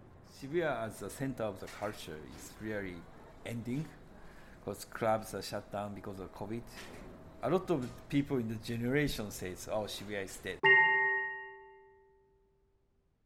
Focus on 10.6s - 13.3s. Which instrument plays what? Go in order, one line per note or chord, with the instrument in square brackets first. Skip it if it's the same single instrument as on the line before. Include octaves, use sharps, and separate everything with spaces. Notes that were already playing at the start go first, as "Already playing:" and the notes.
[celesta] G4 A5 A#6 C7 F7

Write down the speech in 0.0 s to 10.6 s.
Shibuya as the center of the culture is really ending because clubs are shut down because of COVID. A lot of people in the generation says, "Oh, Shibuya is dead.